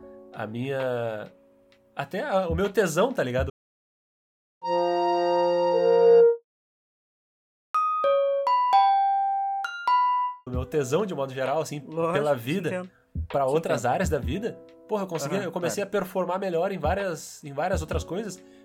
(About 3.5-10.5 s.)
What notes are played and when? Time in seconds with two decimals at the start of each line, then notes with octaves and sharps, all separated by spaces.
4.64 F3 A#5
5.74 A#4
7.74 D#6
8.04 C#5
8.47 B5
8.73 G5
9.64 F6
9.88 B5